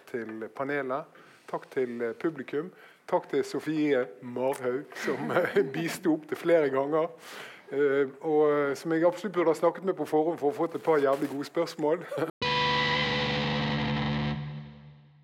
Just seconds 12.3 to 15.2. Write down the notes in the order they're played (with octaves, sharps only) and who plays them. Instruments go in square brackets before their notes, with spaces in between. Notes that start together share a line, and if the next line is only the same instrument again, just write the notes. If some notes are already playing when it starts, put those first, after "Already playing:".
[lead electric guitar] D2 B4